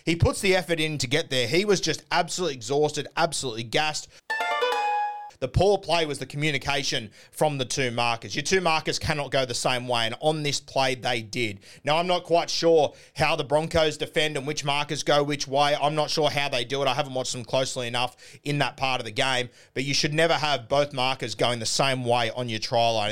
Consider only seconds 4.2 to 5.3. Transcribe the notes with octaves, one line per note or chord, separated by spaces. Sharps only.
A5
F5
D5
B4
G#5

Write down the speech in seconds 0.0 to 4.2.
He puts the effort in to get there. He was just absolutely exhausted, absolutely gassed.